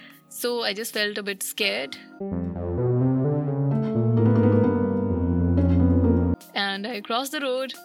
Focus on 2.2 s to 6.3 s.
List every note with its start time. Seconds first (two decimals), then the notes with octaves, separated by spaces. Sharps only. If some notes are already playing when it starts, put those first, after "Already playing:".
Already playing: G3
2.31 F2
2.55 F2
2.78 B2
3.01 C3
3.24 D3
3.47 C#3
3.71 A3
3.95 A#2
4.17 A2 A#3
4.25 B3
4.35 A#3
4.41 G#2 B3
4.52 A#3
4.64 G2 B3
5.10 F2
5.57 C#4
5.79 B3
6.04 A#3